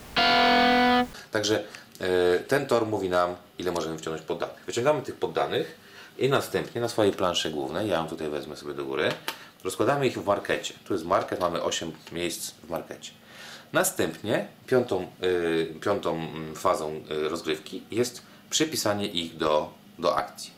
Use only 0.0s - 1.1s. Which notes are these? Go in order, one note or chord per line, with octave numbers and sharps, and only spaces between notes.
B3 F5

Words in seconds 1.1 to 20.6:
Także E, ten tor mówi nam, ile możemy wciągnąć poddanych. Wyciągamy tych poddanych i następnie na swojej planszy głównej, ja ją tutaj wezmę sobie do góry, rozkładamy ich w markecie. Tu jest market, mamy 8 miejsc w markecie. Następnie piątą, yy, piątą mm, fazą yy, rozgrywki jest przypisanie ich do, do akcji.